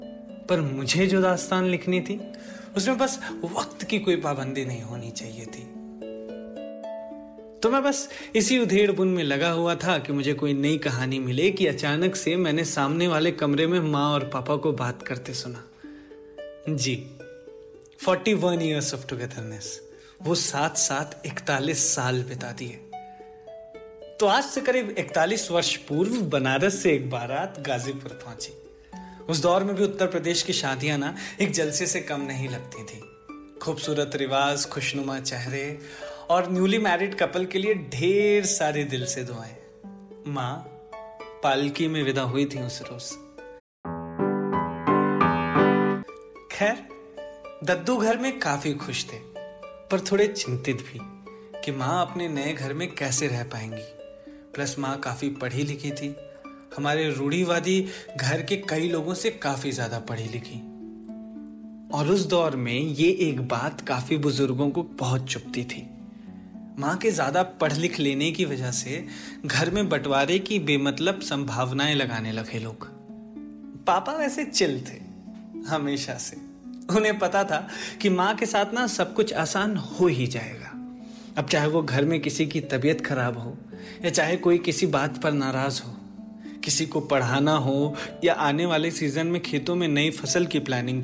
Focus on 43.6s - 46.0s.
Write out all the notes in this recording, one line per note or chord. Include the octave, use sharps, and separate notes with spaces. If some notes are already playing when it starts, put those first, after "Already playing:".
E2
D3 G3 B3
E2 B5
D3 G3 B3 C6
E2 D6
D3 G3 B3 D6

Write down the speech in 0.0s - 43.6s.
पर मुझे जो दास्तान लिखनी थी, उसमें बस वक्त की कोई पाबंदी नहीं होनी चाहिए थी। तो मैं बस इसी उधेड़ बुन में लगा हुआ था कि मुझे कोई नई कहानी मिले कि अचानक से मैंने सामने वाले कमरे में माँ और पापा को बात करते सुना। जी forty one years of togetherness वो साथ साथ इकतालीस साल बिता दिए तो आज से करीब इकतालीस वर्ष पूर्व बनारस से एक बारात गाजीपुर पहुँची। उस दौर में भी उत्तर प्रदेश की शादियाँ ना एक जलसे से कम नहीं लगती थी। खूबसूरत रिवाज, खुशनुमा चेहरे और न्यूली मैरिड कपल के लिए ढेर सारे दिल से दुआएँ। माँ, पालकी में विदा हुई थी उस रोज।